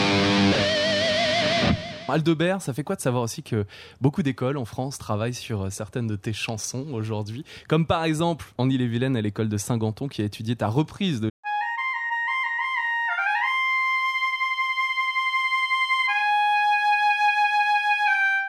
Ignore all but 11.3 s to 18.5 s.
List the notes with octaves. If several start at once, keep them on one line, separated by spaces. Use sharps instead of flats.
G#5
A#5
C6
A#5
A#5
C6
A#5
C6
A#5
F5
G5
G#5
A#5
C6
G#5
G5